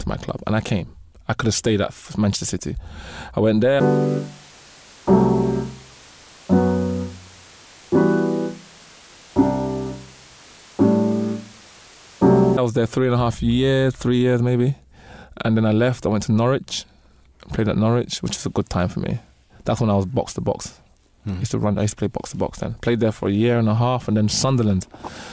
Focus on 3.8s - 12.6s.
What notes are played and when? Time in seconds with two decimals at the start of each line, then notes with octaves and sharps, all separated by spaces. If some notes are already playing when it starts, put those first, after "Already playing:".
Already playing: D3 G3 B3 F#4
5.07 C2 C3 F#3 A3
6.49 F#2 F#3 B3 F#4
7.92 E3 G3 B3 F#4 B4
9.36 C2 C3 G3 D4
10.79 A2 G3 D4
12.21 C2 C3 F#3 A3 D4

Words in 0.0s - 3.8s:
to my club, and I came. I could have stayed at Manchester City. I went there.